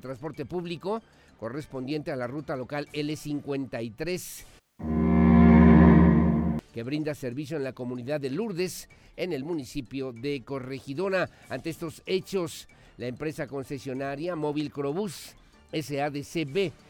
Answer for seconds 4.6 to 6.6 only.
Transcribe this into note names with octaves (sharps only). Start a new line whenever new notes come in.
D#2 F3